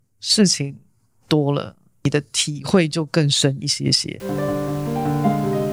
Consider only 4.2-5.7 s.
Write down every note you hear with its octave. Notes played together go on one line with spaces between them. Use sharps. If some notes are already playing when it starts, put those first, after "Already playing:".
Already playing: G3 C5
D3
D5
D3
D3
A#3
G5
D3
G#3 F5
C3
D#5